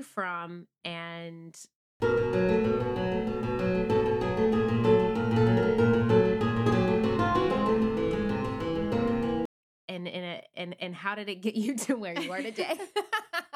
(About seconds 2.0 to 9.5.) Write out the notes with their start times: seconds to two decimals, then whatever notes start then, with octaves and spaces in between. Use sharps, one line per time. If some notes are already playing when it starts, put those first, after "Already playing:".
2.02 B2 A#4
2.17 B2
2.33 F#3
2.49 A3
2.64 B2
2.80 B2
2.96 F#3
3.12 A3
3.27 B2
3.43 B2
3.59 F#3
3.75 A3
3.90 B2 A4
4.06 B2
4.21 F#3 G#4
4.37 A3
4.52 A#2 G#4
4.68 A#2
4.84 F#3 A4
5.00 A3
5.15 A#2 A#4
5.31 A#2
5.36 A4
5.46 F#3
5.57 A#4
5.62 A3
5.78 A#2 A#4
5.93 A#2
6.09 F#3 A4
6.25 A3
6.41 A#2 G#4
6.56 A#2
6.66 G#4
6.72 F#3 G4
6.88 A3
7.03 C3 F#4
7.19 C3 F4
7.35 E3 F#4
7.50 G#3 C4
7.66 C3 A3
7.82 C3
7.97 E3
8.13 G#3
8.29 C3
8.44 C3
8.60 E3
8.75 G#3
8.92 C3 A#3
9.07 C3
9.22 E3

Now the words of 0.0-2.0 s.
from and